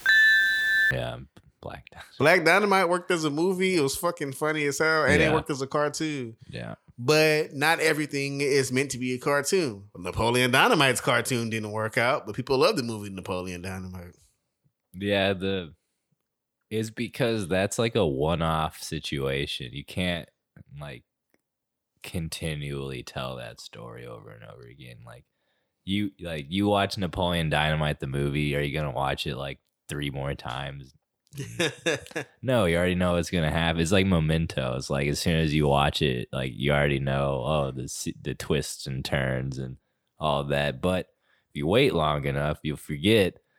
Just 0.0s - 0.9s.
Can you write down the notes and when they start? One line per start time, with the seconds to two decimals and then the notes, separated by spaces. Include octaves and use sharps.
0.06 G6 A6